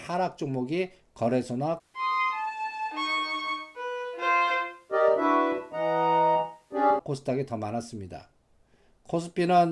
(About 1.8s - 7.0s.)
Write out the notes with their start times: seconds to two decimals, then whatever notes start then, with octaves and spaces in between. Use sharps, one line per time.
1.96 C6 D#6
2.33 A5
2.94 D#4 C#6
3.76 B4
4.16 F4 C5
4.92 G4 A#4 D5 D#5
5.17 D4 E4 F#4 B4 E5
5.73 E3 D#5 F#5 A#5
6.73 C#4 D4 G4 G#4 D5